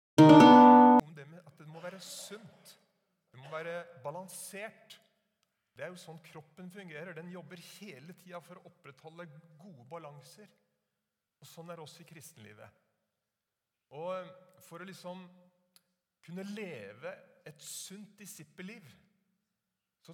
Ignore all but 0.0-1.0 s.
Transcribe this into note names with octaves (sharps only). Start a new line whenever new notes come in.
D#3
D4
B3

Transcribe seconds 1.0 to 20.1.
noe med det med at det må være sunt. Det må være balansert. Det er jo sånn kroppen fungerer. Den jobber hele tida for å opprettholde gode balanser. Og Sånn er det også i kristenlivet. Og For å liksom kunne leve et sunt disippelliv, så